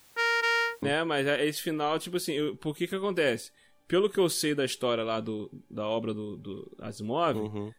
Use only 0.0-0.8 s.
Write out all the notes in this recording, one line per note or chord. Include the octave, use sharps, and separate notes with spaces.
A#4
A#4